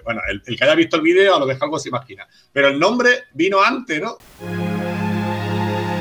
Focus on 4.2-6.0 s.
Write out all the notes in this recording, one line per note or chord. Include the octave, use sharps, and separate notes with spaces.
G#2 F3 G#3 G#5
A5
A#5
A5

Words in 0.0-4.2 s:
Bueno, el, que haya visto el vídeo a lo mejor algo se imagina. Pero el nombre vino antes, ¿no?